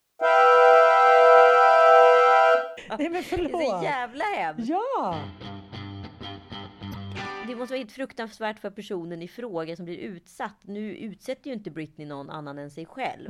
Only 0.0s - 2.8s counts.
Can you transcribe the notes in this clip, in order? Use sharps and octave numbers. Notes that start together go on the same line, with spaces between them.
B4 E5 F5 G5